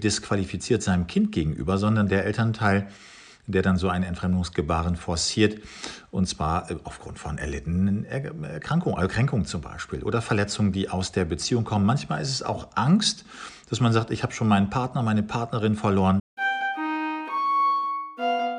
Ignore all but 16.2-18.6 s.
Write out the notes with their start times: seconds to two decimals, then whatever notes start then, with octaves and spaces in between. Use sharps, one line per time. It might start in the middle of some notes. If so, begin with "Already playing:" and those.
16.39 G5
16.75 D#4
17.29 C#6
18.18 B3 F5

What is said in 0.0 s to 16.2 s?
disqualifiziert seinem Kind gegenüber, sondern der Elternteil, der dann so ein Entfremdungsgebaren forciert, und zwar äh, aufgrund von erlittenen Erkrankungen, Erkrankungen zum Beispiel oder Verletzungen, die aus der Beziehung kommen. Manchmal ist es auch Angst, dass man sagt, ich habe schon meinen Partner, meine Partnerin verloren,